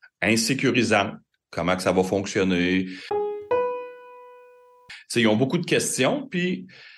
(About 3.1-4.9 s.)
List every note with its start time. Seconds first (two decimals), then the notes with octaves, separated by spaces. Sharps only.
3.11 G#4
3.51 B4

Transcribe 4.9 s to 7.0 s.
ils ont beaucoup de questions. Puis,